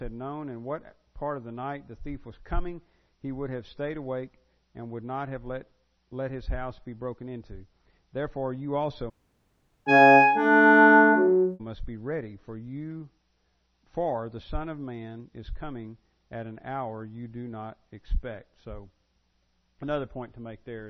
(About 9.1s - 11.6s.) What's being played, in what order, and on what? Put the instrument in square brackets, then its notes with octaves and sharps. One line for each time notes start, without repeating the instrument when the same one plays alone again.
[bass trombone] C#3 [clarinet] G#5
[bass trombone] A3 [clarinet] D4
[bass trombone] F#3